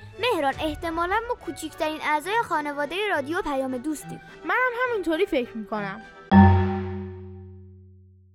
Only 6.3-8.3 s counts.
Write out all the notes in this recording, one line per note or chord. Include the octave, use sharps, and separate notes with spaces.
F#2 G3